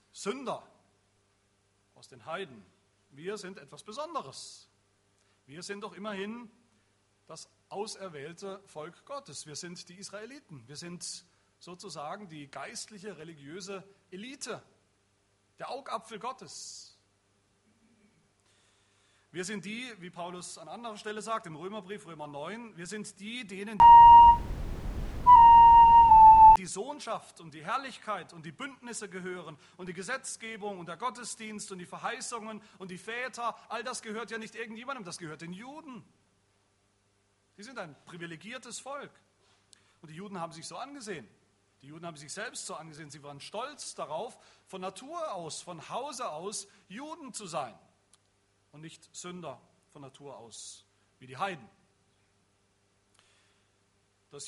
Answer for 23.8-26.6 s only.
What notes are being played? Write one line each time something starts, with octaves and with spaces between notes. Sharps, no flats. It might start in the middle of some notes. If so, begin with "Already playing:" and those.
Already playing: A#5
B5
A#5
A5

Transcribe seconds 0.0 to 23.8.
Sünder aus den Heiden. Wir sind etwas Besonderes. Wir sind doch immerhin das auserwählte Volk Gottes. Wir sind die Israeliten. Wir sind sozusagen die geistliche, religiöse Elite, der Augapfel Gottes. Wir sind die, wie Paulus an anderer Stelle sagt, im Römerbrief, Römer 9, wir sind die, denen